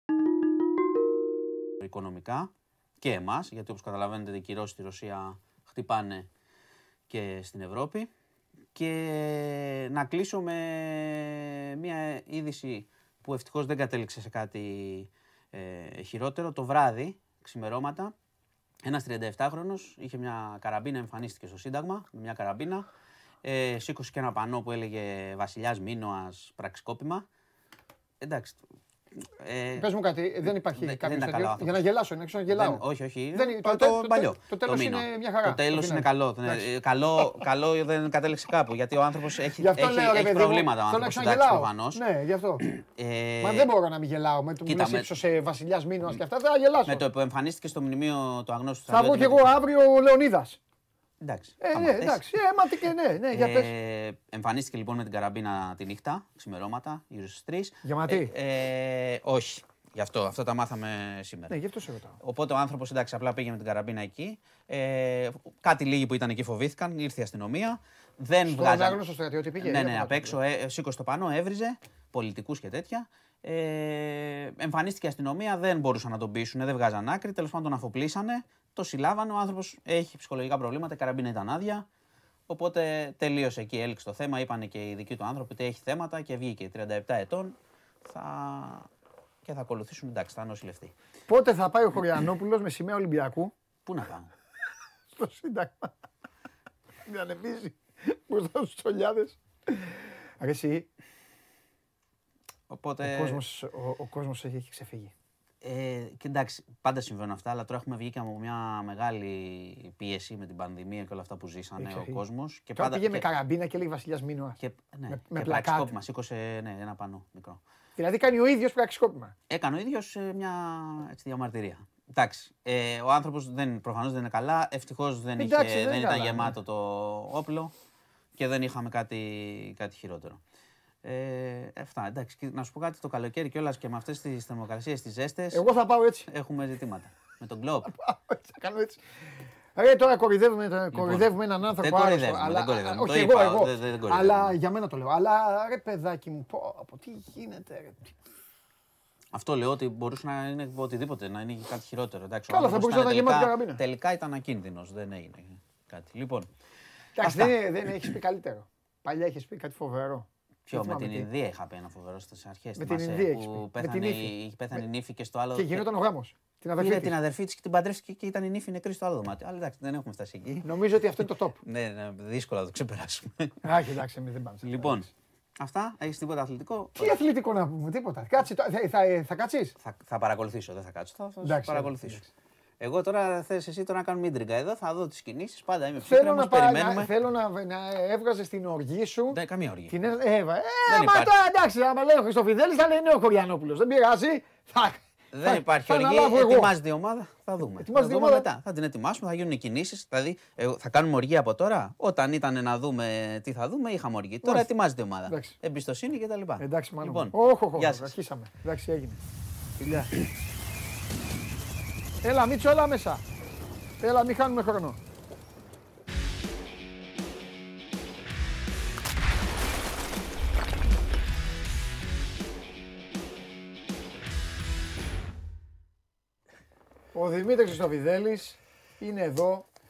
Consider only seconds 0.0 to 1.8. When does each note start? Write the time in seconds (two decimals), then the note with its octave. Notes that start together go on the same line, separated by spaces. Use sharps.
0.09 D#4
0.19 D#4
0.26 F4
0.43 D#4
0.60 F4
0.78 F#4
0.95 A#4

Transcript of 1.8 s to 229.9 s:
οικονομικά και εμάς, γιατί όπως καταλαβαίνετε, οι κυρώσεις στη Ρωσία χτυπάνε και στην Ευρώπη. Και να κλείσω με μια είδηση που ευτυχώς δεν κατέληξε σε κάτι ε, χειρότερο. Το βράδυ, ξημερώματα, ένας 37χρονος είχε μια καραμπίνα, εμφανίστηκε στο Σύνταγμα με μια καραμπίνα. Ε, σήκωσε και ένα πανό που έλεγε Βασιλιάς Μίνωας πραξικόπημα. Εντάξει. Ε, Πες μου κάτι, δεν υπάρχει δεν- κάποιος δεν ήταν καλό Για να γελάσω, είναι έξω να γελάω. δεν- όχι, όχι. Δεν- το, το- το, το- το- παλιό. το τέλος μήνα. είναι μια χαρά, Το τέλος το είναι φινάλι. καλό. Ναι, Εντάξει. ε, καλό. Καλό δεν κατέληξε κάπου γιατί ο άνθρωπος έχει, Γι' αυτό έχει, λέω, ρε έχει παιδί μου, προβλήματα. Ο θέλω να άνθρωπος, εντάξει, ξαναγελάω. προφανώς. Ναι, γι' αυτό. Ε, Μα δεν μπορώ να μην γελάω με το που κοίτα, λες με- ύψος σε βασιλιάς Μίνωας και αυτά, θα γελάσω. Με το που εμφανίστηκες στο μνημείο το αγνώστου Θα βγω κι στρατιώτη εγώ με- αύριο ο Λεωνίδας. Εντάξει. Ε, άμα ναι, θες. εντάξει, ε, μα τι και ναι, ναι, για πες. Ε, εμφανίστηκε λοιπόν με την καραμπίνα τη νύχτα, ξημερώματα, γύρω στις 3. Γεματή. Ε, ε, όχι. Γι' αυτό, αυτό τα μάθαμε σήμερα. Ναι, γι' αυτό σε ρωτάω. Οπότε ο άνθρωπος εντάξει, απλά πήγε με την καραμπίνα εκεί. Ε, κάτι λίγοι που ήταν εκεί φοβήθηκαν, ήρθε η αστυνομία. Δεν Στον βγάζαν. άγνωστο στρατιώτη πήγε, Ναι, ή ναι, από απ' κάτω έξω, ε, σήκωσε το πάνω, έβριζε πολιτικούς και τέτοια. Ε, εμφανίστηκε η αστυνομία, δεν μπορούσαν να τον πείσουν, δεν βγάζαν άκρη. Τέλος πάντων, τον αφοπλίσανε, το συλλάβανε. Ο άνθρωπος έχει ψυχολογικά προβλήματα, η καραμπίνα ήταν άδεια. Οπότε τελείωσε εκεί, έληξε το θέμα. Είπανε και οι δικοί του άνθρωποι ότι έχει θέματα και βγήκε 37 ετών. Θα... Και θα ακολουθήσουν, εντάξει, θα νοσηλευτεί. Πότε θα πάει ο Χωριανόπουλος με σημαία Ολυμπιακού; Πού να πάω. στο Σύνταγμα. Διανεμίζει μπροστά στους τσολιάδες. Ρε εσύ, Οπότε. ο κόσμος, ο, ο κόσμος έχει, έχει ξεφύγει. Ε, και εντάξει, πάντα συμβαίνουν αυτά, αλλά τώρα έχουμε βγει και από μια μεγάλη πίεση με την πανδημία και όλα αυτά που ζήσανε Έχει ο ξεφύγει. κόσμος. Και Τώρα πάντα. πήγε με και- καραμπίνα και λέει Βασιλιάς Μίνωας. και, ναι, με, με και πλακάτ. πραξικόπημα. Σήκωσε ναι, ένα πανό μικρό. Δηλαδή κάνει ο ίδιος πραξικόπημα. Έκανε ο ίδιος μια έτσι, διαμαρτυρία. Εντάξει, ε, ο άνθρωπος προφανώς δεν είναι καλά. Ευτυχώς δεν, είχε, Εντάξει, δεν δεν είναι ήταν καλά, ναι. γεμάτο το όπλο και δεν είχαμε κάτι, κάτι χειρότερο. Ε, αυτά, εντάξει. Και να σου πω κάτι το καλοκαίρι κιόλας και με αυτές τις θερμοκρασίες, τις ζέστες, Εγώ θα πάω έτσι. έχουμε ζητήματα. με τον κλοπ. Πάω έτσι, θα κάνω έτσι. Ρε, τώρα κορυδεύουμε, κορυδεύουμε έναν άνθρωπο Λοιπόν, δεν άρρωστο. κορυδεύουμε, αλλά, δεν κορυδεύουμε. όχι Το εγώ, είπα, εγώ. δεν- δεν κορυδεύουμε. αλλά για μένα το λέω. Αλλά ρε παιδάκι μου, πω, πω, τι γίνεται. Ρε. τι- Αυτό λέω ότι μπορούσε να είναι οτιδήποτε, να είναι και κάτι χειρότερο. Εντάξει, ο Καλά, θα άνθρωπος μπορούσε να ήταν ήταν γεμάτη τελικά- καραμπίνα. Τελικά ήταν ακίνδυνος, δεν έγινε κάτι. Λοιπόν, Εντάξει, Αυτά. δεν, δεν έχεις πει καλύτερο. Παλιά έχεις πει κάτι φοβερό. Ποιο, Δεν με θυμάμαι την τι. Ινδία είχα πει ένα φοβερό στις αρχές. Με την Ινδία έχεις πει. Που Με πέθανε, την ύφη. η- πέθανε η νύφη και στο άλλο. Και γινόταν ο γάμος. Την αδερφή Πήρε της. την αδερφή της και την παντρεύτηκε και ήταν η νύφη νεκρή στο άλλο δωμάτιο. Αλλά εντάξει, δεν έχουμε φτάσει εκεί. Νομίζω ότι αυτό είναι το top. ναι, ναι, δύσκολα να το ξεπεράσουμε. Άχι, εντάξει, εμείς δεν πάμε. σε λοιπόν, αυτά. αυτά. Έχεις τίποτα αθλητικό; Τι αθλητικό να πούμε, τίποτα. Κάτσε, το- θα, θα, θα κάτσεις; Θα, θα παρακολουθήσω, δεν θα κάτσω. Θα, θα Εντάξει, παρακολουθήσω. εντάξει. Εγώ τώρα θες εσύ τώρα να κάνουμε ίντριγκα εδώ, θα δω τις κινήσεις. Πάντα είμαι Θέλω ψύχρεμο, να, πα- περιμένουμε. να, θέλω να, να έβγαζε την οργή σου. Δεν, καμία οργή. Την έβ- έβα. Ε, Δεν μα υπάρχει. τώρα εντάξει, άμα λέει ο Χριστοφιδέλη θα λέει ναι ο Χωριανόπουλος. Δεν πειράζει. Θα, Δεν θα- υπάρχει θα οργή. αναλάβω εγώ. Ετοιμάζεται η ομάδα. Θα δούμε. Ετοιμάζεται θα η δούμε ομάδα. μετά. Θα την ετοιμάσουμε, θα γίνουν κινήσεις. Δηλαδή, ε, θα κάνουμε οργή από τώρα. Όταν ήταν να δούμε τι θα δούμε, είχαμε οργή. Τώρα Μάλιστα. ετοιμάζεται η ομάδα. Εντάξει. Εμπιστοσύνη κτλ. Εντάξει, μάλλον. Λοιπόν, όχι, όχι, γεια όχι, σας. αρχίσαμε. Εντάξει, έγινε. Έλα, Μίτσο, έλα μέσα. Έλα, μην χάνουμε χρόνο. Ο Δημήτρης Χριστοφιδέλης είναι εδώ,